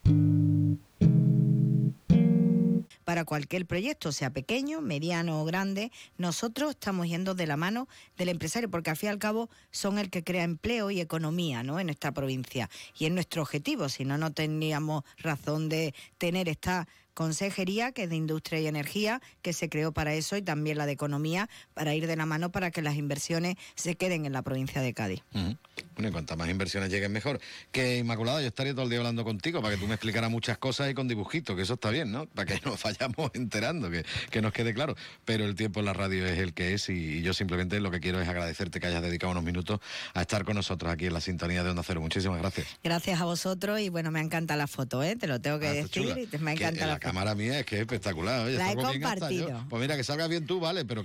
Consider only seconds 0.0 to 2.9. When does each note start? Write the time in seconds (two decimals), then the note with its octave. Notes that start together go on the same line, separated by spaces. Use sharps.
0.05 G#2 D#3 D4
1.01 C3 D#3 E3 G#3
2.10 E3 F#3 A3 A#3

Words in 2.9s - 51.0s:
para cualquier proyecto sea pequeño mediano o grande nosotros estamos yendo de la mano del empresario porque al fin y al cabo son el que crea empleo y economía ¿no? en esta provincia y es nuestro objetivo si no no teníamos razón de tener esta consejería que es de industria y energía que se creó para eso y también la de economía para ir de la mano para que las inversiones se queden en la provincia de Cádiz. Bueno, y cuantas más inversiones lleguen mejor. Que Inmaculada, yo estaría todo el día hablando contigo para que tú me explicaras muchas cosas y con dibujitos, que eso está bien, ¿no? Para que nos vayamos enterando, que, que nos quede claro. Pero el tiempo en la radio es el que es y, y yo simplemente lo que quiero es agradecerte que hayas dedicado unos minutos a estar con nosotros aquí en la sintonía de Onda Cero. Muchísimas gracias. Gracias a vosotros y bueno, me encanta la foto, ¿eh? te lo tengo que Ah, decir, te- me Que encanta la la cámara mía es que es espectacular. Oye, La he compartido. Pues mira, que salgas bien tú, vale, pero